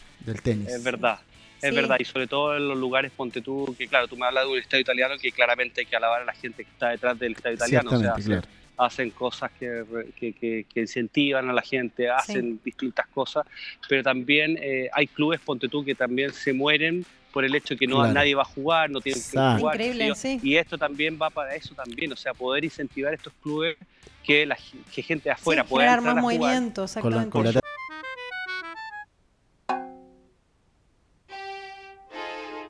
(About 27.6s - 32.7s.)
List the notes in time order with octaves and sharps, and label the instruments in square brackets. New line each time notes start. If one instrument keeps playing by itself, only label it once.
[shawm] D5
C6
D#4
C5
B4
F#5
F#4
E4
A5
G#5
[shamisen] F#3 C4 G#5
[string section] G4
D#4 F4 G#4 A4 C5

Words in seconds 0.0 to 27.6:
del tenis. es verdad. Es Sí. verdad, y sobre todo en los lugares, ponte tú, que claro, tú me hablas de un Estado italiano que claramente hay que alabar a la gente que está detrás del Estado italiano. O sea, hacen, claro. hacen cosas que, re- que, que- que incentivan a la gente, hacen distintas cosas, pero también eh, hay clubes, ponte tú, que también se mueren por el hecho de que no Claro. nadie va a jugar, no tienen que jugar. Increíble, sí. Y esto también va para eso también, o sea, poder incentivar estos clubes que la que gente de afuera Sí, pueda generar entrar más a jugar. movimiento, Con la, con